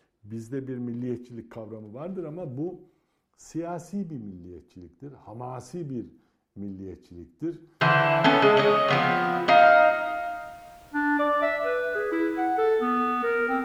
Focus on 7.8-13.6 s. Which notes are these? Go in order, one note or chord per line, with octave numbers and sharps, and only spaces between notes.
D3 E3 E4 C5
B3 C#4 A4
G#3
C#5 D#5
F3 B3 C4
D#4 F5 A#5
D4
D5
E5
B4
G#4
E4
F#5
A4
B3
A#4
C4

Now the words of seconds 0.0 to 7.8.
bizde bir milliyetçilik kavramı vardır ama bu siyasi bir milliyetçiliktir, hamasi bir milliyetçiliktir.